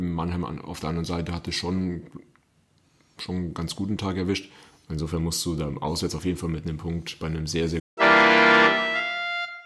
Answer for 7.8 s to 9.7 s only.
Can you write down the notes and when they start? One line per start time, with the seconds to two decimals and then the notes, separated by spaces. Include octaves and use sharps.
7.98 E3 G3 A#3 D4 F4 E5
8.94 F5